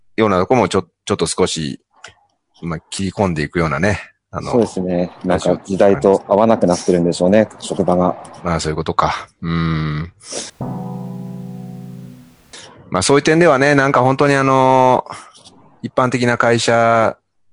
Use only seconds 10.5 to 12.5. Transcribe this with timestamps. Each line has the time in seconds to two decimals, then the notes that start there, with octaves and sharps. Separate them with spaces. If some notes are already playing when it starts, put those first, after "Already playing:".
10.60 C3 E3 F#3 B3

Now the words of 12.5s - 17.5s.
まあそういう点ではね、なんか本当にあの、一般的な会社